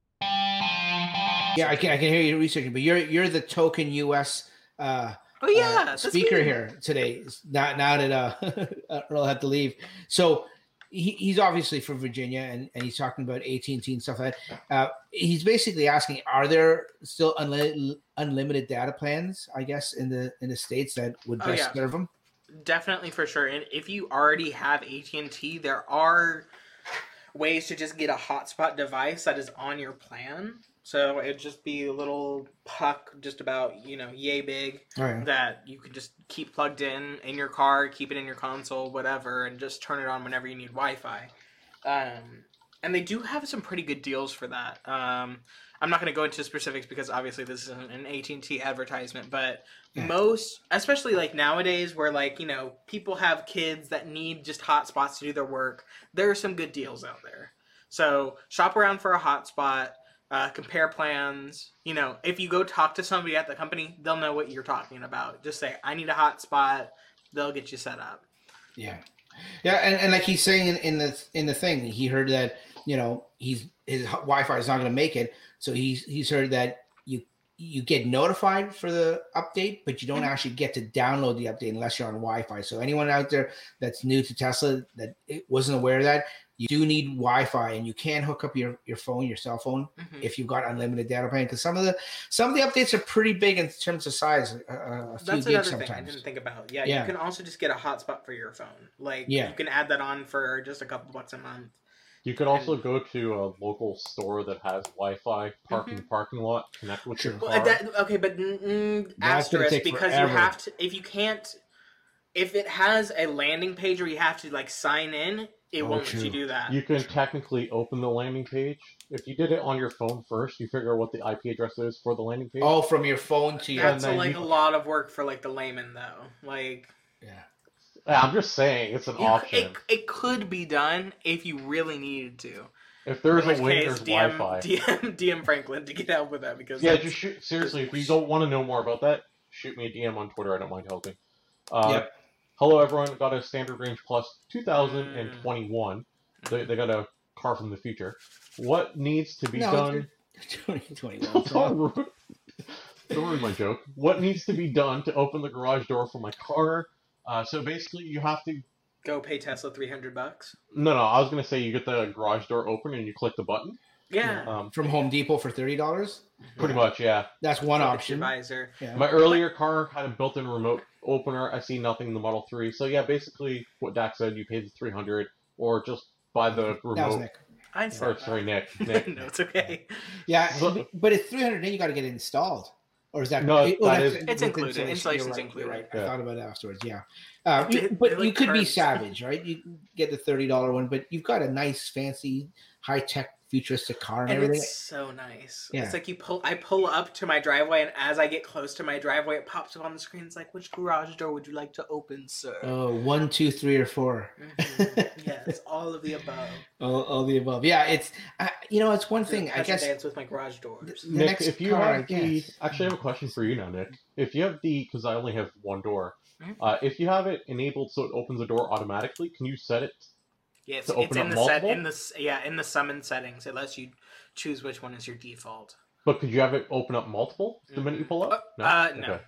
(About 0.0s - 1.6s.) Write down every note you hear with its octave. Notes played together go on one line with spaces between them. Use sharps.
G3
F3
G3
F3
G3